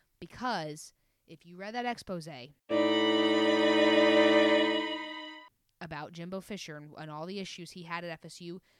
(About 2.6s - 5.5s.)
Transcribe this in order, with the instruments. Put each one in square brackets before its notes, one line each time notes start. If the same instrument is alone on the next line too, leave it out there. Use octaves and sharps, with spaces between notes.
[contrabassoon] A2 [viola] D#4 B5 [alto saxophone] D5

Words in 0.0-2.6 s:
Because if you read that expose